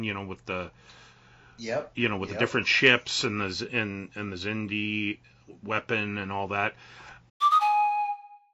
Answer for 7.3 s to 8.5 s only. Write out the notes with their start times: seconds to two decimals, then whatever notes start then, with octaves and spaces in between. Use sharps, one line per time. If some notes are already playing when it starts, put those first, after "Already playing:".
7.41 D6
7.51 D#6
7.61 G#5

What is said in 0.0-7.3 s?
You know, with the Yep. you know, with Yep. the different ships and the and and the Xindi weapon and all that.